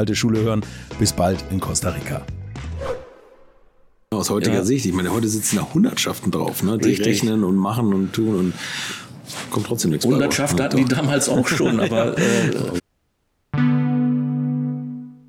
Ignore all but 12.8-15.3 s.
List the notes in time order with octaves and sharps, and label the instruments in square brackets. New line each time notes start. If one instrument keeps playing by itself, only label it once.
[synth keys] D3 B3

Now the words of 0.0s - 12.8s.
alte Schule hören. Bis bald in Costa Rica. Aus heutiger ja. Sicht, ich meine, heute sitzen da Hundertschaften drauf, ne? rechnen und machen und tun und kommt trotzdem nichts Hundertschaft hatten die damals auch schon, aber äh,